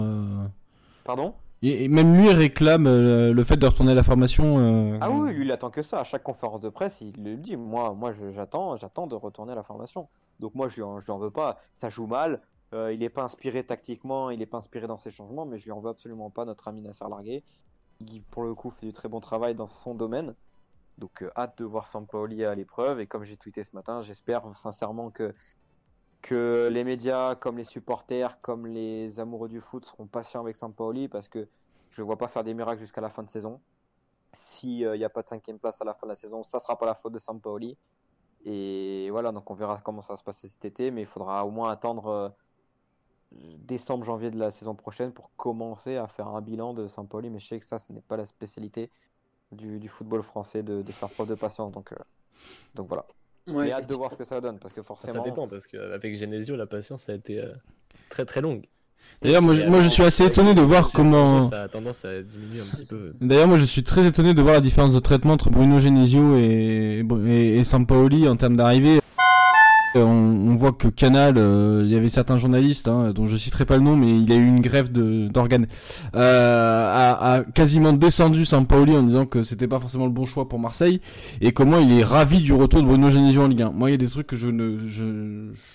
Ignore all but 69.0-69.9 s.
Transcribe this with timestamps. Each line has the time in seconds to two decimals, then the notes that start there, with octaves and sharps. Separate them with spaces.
69.19 F#5 C6
69.54 A5